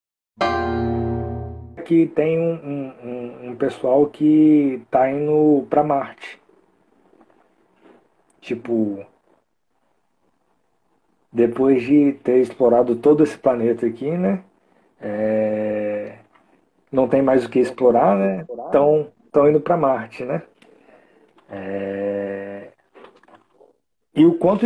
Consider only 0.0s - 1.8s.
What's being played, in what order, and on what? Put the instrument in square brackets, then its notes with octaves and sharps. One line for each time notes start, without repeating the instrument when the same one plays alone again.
[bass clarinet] E2 [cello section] A#2 [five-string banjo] F4 G4 F5